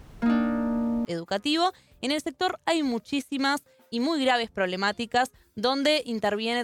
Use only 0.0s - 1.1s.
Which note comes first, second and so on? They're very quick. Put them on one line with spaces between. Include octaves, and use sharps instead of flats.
A#3 D#4 D4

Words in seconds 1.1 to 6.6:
educativo, en el sector hay muchísimas y muy graves problemáticas donde interviene